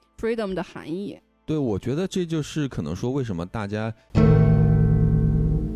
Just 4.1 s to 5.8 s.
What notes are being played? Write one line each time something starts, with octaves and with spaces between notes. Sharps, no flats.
D1 A1 D#3 A3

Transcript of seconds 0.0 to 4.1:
freedom 的含义。对，我觉得这就是可能说为什么大家